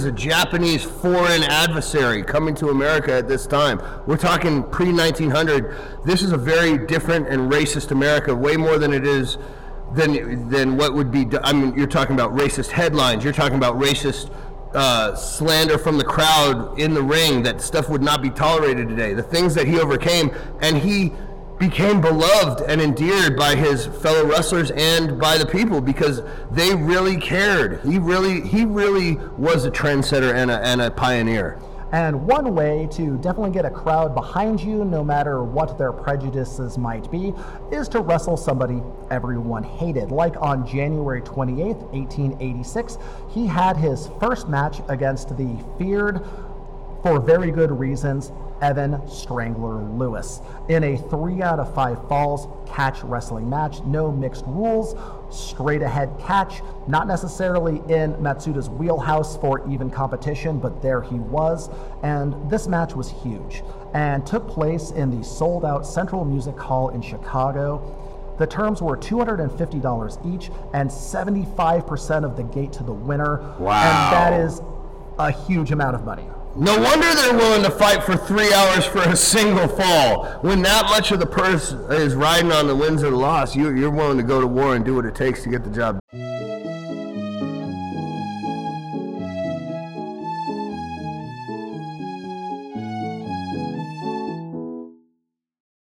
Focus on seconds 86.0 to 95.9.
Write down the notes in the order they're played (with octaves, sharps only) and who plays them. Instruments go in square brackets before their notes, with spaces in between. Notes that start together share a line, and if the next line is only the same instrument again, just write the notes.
[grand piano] B2 [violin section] E5
[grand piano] G#3 D#4 A4
[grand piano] E3 [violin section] E5
[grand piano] G#3 C#4 E4
[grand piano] G#2 [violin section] D#5
[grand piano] D#3 G#3 C#4
[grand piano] F#2 [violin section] G#5
[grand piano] D#3 G#3 B3 E4
G#2
E3 A3 C#4
D#3
F#3 A3 C#4 G#4
[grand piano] F#2 [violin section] E5
[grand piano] C#3 E3 B3 D#4
[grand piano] E3 [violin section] G#5
[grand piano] A3 D#4 F#4 A4
[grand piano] E3 [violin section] A5
[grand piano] G#3 C#4 E4
[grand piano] E2 [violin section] G#5
[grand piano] D#3 A3 D#4
[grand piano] B2 [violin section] A5
[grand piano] A3 E4 G#4
[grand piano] D#3 [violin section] G#5
[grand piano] F#3 C#4
F#3
C#4 G#4
[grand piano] A2 [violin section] F#5
[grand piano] E3 A3
[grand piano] F#2 [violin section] G#5
[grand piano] C#3 E3 G#3 B3
[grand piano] D#3 [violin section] A5
[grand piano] A3 C#4 F#4
E3
B3 E4 G#4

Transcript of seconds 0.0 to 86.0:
a Japanese foreign adversary coming to America at this time. We're talking pre 1900. This is a very different and racist America, way more than it is than than what would be. I mean, you're talking about racist headlines. You're talking about racist uh, slander from the crowd in the ring. That stuff would not be tolerated today. The things that he overcame, and he became beloved and endeared by his fellow wrestlers and by the people because they really cared. He really he really was a trendsetter and a, and a pioneer. And one way to definitely get a crowd behind you, no matter what their prejudices might be, is to wrestle somebody everyone hated. Like on January 28th, 1886, he had his first match against the feared for very good reasons, Evan Strangler Lewis. In a three out of five falls catch wrestling match, no mixed rules, straight ahead catch, not necessarily in Matsuda's wheelhouse for even competition, but there he was. And this match was huge and took place in the sold out Central Music Hall in Chicago. The terms were $250 each and 75% of the gate to the winner. Wow. And that is a huge amount of money. No wonder they're willing to fight for three hours for a single fall. When that much of the purse is riding on the wins or the loss, you, you're willing to go to war and do what it takes to get the job